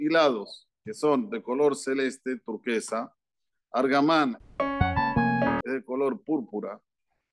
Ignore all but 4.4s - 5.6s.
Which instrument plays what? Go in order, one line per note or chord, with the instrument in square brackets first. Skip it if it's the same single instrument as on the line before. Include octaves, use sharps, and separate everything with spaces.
[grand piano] C#4 [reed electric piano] C#6
[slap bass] F2 [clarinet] F#5
[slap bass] C#2 C#3 A#3 [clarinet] A5 [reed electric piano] B5
[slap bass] C3 F3 A3 [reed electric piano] A#3 [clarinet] G#5
[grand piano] D#1 C#4